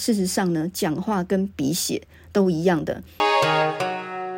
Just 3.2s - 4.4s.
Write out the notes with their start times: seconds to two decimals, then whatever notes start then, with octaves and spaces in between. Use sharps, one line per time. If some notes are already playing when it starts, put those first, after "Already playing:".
Already playing: D#4 G#4 C#5
3.42 D#3
3.80 F#3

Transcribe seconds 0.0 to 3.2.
事实上呢，讲话跟笔写都一样的。